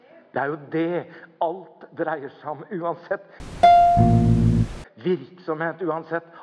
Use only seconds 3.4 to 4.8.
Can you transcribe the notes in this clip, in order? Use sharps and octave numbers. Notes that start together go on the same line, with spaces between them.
F5
A1 A#2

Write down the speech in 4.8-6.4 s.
virksomhet, uansett